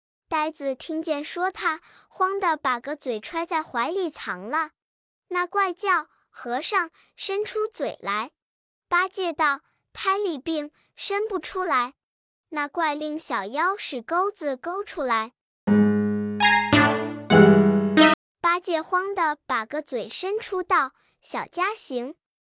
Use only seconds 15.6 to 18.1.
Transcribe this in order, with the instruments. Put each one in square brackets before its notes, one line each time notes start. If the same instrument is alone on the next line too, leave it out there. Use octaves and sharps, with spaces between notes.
[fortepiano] G#2
[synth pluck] G#5 A#5 C7
A2 D4
[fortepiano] G2 E3 G#3 [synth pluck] F#5
[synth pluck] D#4 D#5 E5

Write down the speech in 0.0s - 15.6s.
呆子听见说他，慌的把个嘴揣在怀里藏了。那怪叫和尚伸出嘴来，八戒道：“胎里病，伸不出来。”那怪令小妖使钩子勾出来，